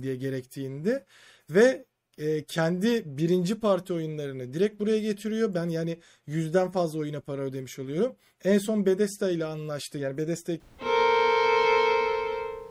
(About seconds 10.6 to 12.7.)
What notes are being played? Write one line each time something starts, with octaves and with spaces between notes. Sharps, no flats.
A4 A#4 C5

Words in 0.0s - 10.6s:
diye gerektiğinde. Ve e, kendi birinci parti oyunlarını direkt buraya getiriyor. Ben yani yüzden fazla oyuna para ödemiş oluyorum. En son Bethesda ile anlaştı. Yani Bethesda'yı